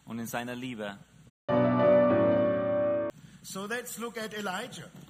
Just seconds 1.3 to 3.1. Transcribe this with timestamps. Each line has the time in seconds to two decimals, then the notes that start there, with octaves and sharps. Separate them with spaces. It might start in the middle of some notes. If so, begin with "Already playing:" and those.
1.49 B2 F#3 B3 D4 D5
1.64 E5
1.79 B2 F#3 B3 D4 D5
2.10 A2 F#3 C#4
2.31 D5